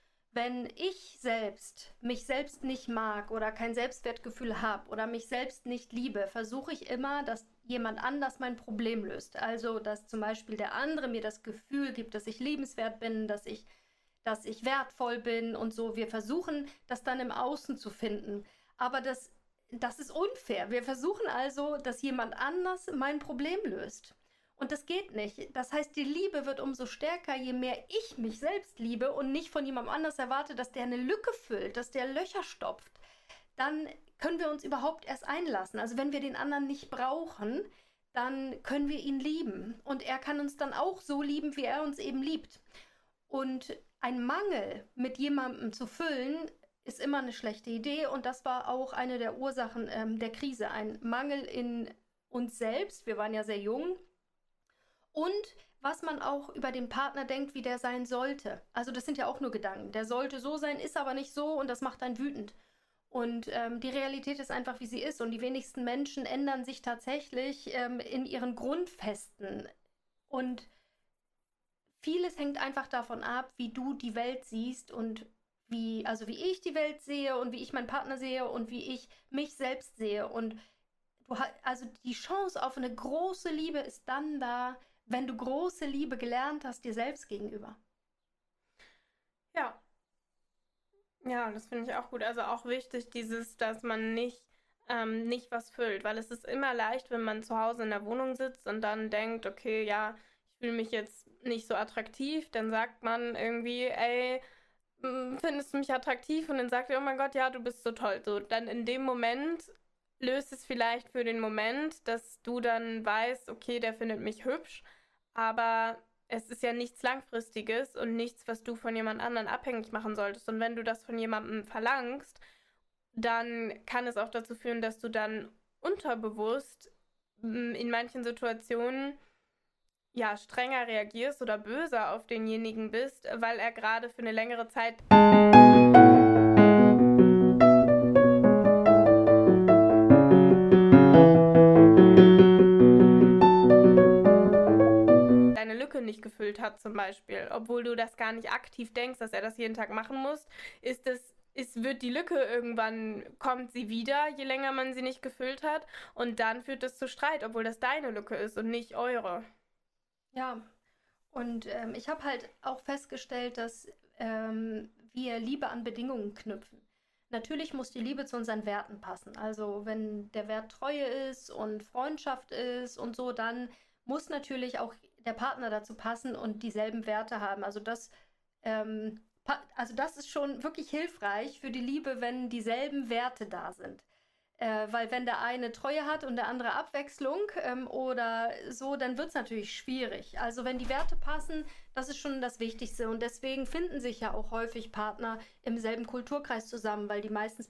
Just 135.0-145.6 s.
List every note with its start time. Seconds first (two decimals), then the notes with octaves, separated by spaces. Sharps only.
135.11 G#3 A5
135.32 G#3
135.53 B2 G#5
135.73 B2
135.94 A2 F#5
136.15 A2
136.36 A2
136.57 G#3
136.78 B2
136.98 B2
137.18 F#3
137.40 B2
137.60 B2 E5
137.82 B2
137.88 D5
138.02 B2
138.15 C#5
138.23 B2
138.43 G#3 C#5
138.64 G#3 D5
138.85 A2 E5
139.06 A2 D5
139.27 A2 D5
139.47 F#3
139.68 A2 E5
139.89 A2
140.10 C#3 D5
140.31 F#3
140.51 F#3
140.72 F#3
140.92 C#3
141.14 E3
141.35 E3
141.55 E3
141.75 A2
141.97 F#3
142.17 F#3
142.38 F#3
142.59 F#3
142.79 B2
143.00 F#3
143.21 F#3
143.41 F#3 A5
143.63 B2
143.70 D5
143.84 F#3
143.97 C#5
144.04 F#3
144.24 G#3 D5
144.45 G#3
144.53 D5
144.67 A2
144.80 C#5
144.87 A2
145.08 B2 D5
145.29 B2